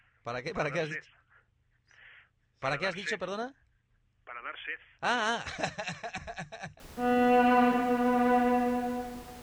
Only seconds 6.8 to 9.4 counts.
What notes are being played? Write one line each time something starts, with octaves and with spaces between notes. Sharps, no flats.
B3
B3